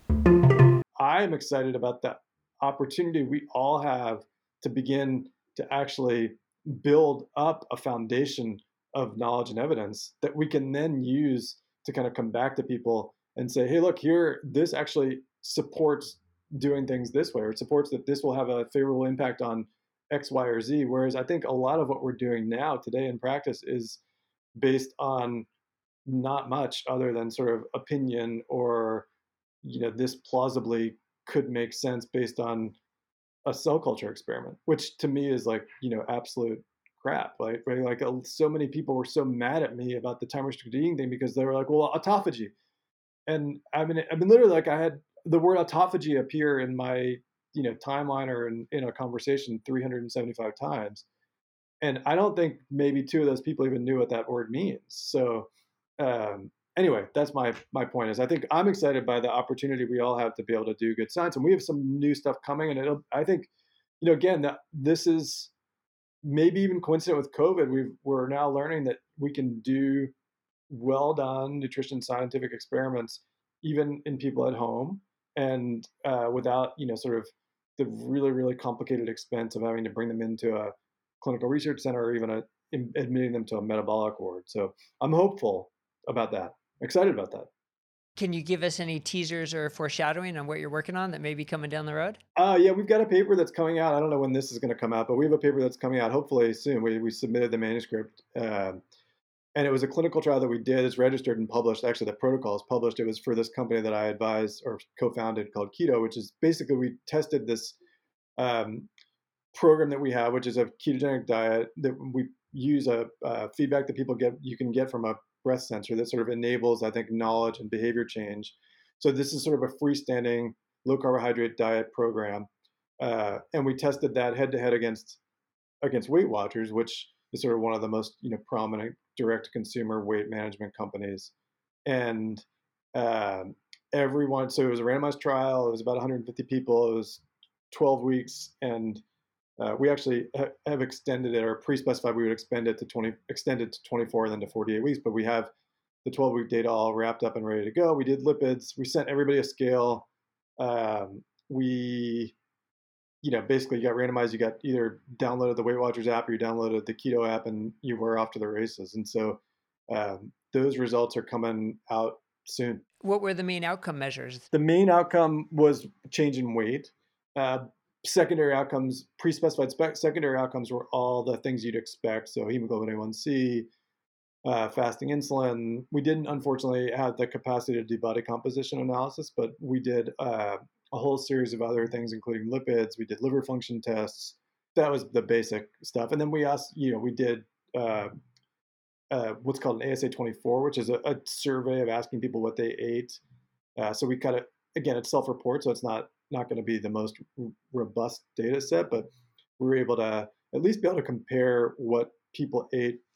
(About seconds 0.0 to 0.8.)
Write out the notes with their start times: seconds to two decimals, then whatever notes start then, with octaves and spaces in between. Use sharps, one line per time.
0.10 D2
0.26 F3 F4
0.43 C3
0.50 G4
0.59 C3 F4